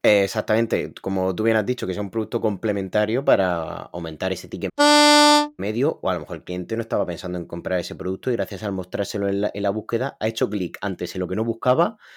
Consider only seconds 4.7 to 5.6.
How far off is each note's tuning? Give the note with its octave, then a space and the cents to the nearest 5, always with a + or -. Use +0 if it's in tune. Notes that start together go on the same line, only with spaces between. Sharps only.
D4 +15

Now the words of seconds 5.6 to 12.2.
medio, o a lo mejor el cliente no estaba pensando en comprar ese producto y gracias al mostrárselo en la, búsqueda ha hecho clic antes en lo que no buscaba